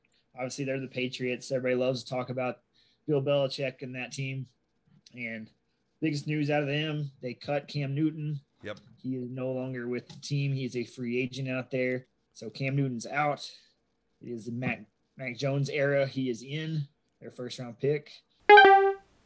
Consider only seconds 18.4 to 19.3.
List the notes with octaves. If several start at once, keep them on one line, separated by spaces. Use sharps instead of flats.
G#4
G5
G4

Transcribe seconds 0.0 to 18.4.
Obviously, they're the Patriots. Everybody loves to talk about Bill Belichick and that team. And biggest news out of them, they cut Cam Newton. Yep. He is no longer with the team. He's a free agent out there. So Cam Newton's out. It is the Mac, Mac Jones era. He is in their first round pick.